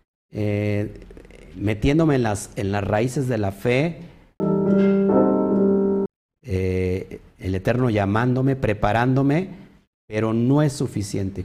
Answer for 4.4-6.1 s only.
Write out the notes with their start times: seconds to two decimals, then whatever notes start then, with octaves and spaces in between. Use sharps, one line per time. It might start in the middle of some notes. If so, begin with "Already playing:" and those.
Already playing: E3 G3 D#4 A4
4.66 G3
5.09 C4 D#4 F#4 A4
5.51 G3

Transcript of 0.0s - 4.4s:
eh, metiéndome en las, en las raíces de la fe,